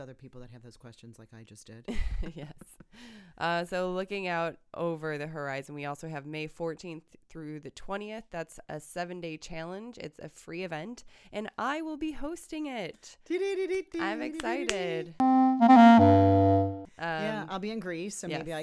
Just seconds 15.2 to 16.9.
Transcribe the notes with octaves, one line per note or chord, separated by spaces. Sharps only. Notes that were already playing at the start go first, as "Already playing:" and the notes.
Already playing: C4
A#3
C4
A#3
G2